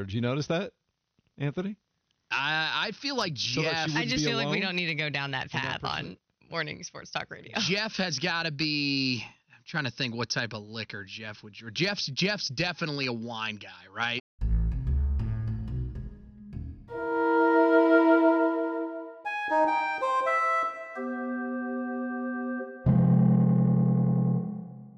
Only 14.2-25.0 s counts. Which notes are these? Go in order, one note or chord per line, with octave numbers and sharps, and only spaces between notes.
A1
C3
C#2
A2
A1
B1
G#3
D#1
E4 A#4
G#5
D#4
G5
C5
E5
B3 G4 C5
C3 F3 G#3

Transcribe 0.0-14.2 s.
Did you notice that, Anthony? I I feel like Jeff. she I just be feel like we don't need to go down that path that on morning sports talk radio. Jeff has got to be. I'm trying to think what type of liquor Jeff would drink. Jeff's Jeff's definitely a wine guy, right?